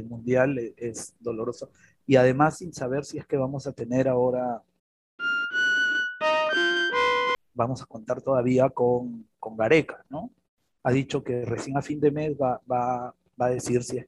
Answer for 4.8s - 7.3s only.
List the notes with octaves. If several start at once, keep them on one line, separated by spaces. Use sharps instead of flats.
F6
F#6
D#5 A#5
F4 G6
B4 C6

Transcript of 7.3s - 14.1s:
vamos a contar todavía con, con Gareca, ¿no? Ha dicho que recién a fin de mes va, va, va a decir si es